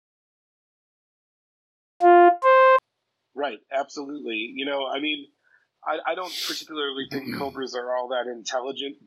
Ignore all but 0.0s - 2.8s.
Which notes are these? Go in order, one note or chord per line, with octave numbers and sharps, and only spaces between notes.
F4
C5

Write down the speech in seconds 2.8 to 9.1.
Right, absolutely. You know, I mean, I, I don't particularly think cobras are all that intelligent.